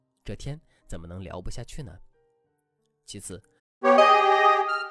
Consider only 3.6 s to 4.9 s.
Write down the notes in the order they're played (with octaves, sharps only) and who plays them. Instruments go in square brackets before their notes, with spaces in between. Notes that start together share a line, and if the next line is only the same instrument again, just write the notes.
[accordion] B3 G4 C#5
[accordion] G4 G#4 [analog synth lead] D#5
[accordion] F6